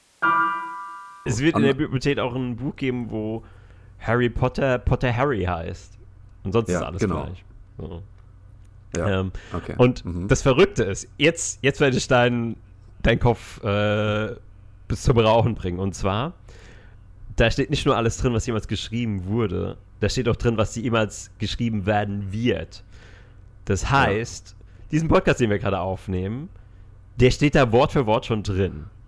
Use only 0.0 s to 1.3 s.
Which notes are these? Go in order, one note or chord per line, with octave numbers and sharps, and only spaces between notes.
B5 D6 F6 G6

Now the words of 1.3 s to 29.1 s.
Es wird in der Bibliothek auch ein Buch geben, wo Harry Potter Potter Harry heißt. Und sonst ja, ist alles genau. gleich. So. Ja, ähm, okay. Und mhm. das Verrückte ist, jetzt, jetzt werde ich deinen dein Kopf äh, bis zum Rauchen bringen. Und zwar, da steht nicht nur alles drin, was jemals geschrieben wurde, da steht auch drin, was jemals geschrieben werden wird. Das heißt, ja. diesen Podcast, den wir gerade aufnehmen, der steht da Wort für Wort schon drin.